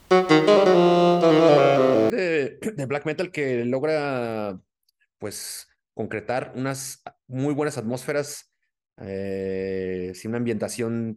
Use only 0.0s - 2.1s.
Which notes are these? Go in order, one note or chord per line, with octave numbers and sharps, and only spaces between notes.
F#3
D#3
G#3
G3
F#3
F3
E3
D#3
E3
D3
C#3
C3
A2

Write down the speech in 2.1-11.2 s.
de, black metal que logra, pues, concretar unas muy buenas atmósferas, eh, sin una ambientación